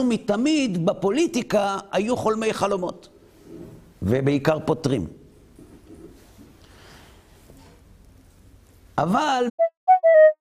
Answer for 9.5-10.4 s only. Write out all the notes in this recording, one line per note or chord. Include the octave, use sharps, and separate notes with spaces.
E5
F#5
E5
D#5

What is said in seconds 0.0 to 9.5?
ומתמיד בפוליטיקה היו חולמי חלומות, ובעיקר פותרים. אבל